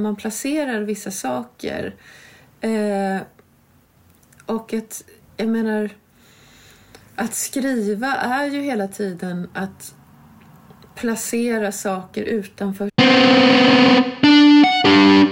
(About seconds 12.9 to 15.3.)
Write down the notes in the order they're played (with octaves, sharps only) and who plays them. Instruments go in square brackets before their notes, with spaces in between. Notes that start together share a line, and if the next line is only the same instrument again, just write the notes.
[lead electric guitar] B3 C4
D4
F#5
D4 G4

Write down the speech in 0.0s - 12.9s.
man placerar vissa saker. Eh, och att, jag menar, att skriva är ju hela tiden att placera saker utanför